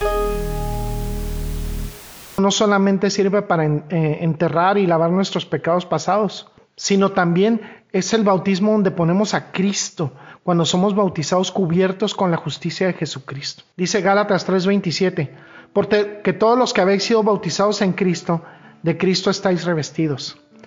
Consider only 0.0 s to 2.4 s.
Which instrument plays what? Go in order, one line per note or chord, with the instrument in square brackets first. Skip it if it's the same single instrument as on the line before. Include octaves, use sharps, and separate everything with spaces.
[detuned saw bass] D#1 [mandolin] G#4 D#5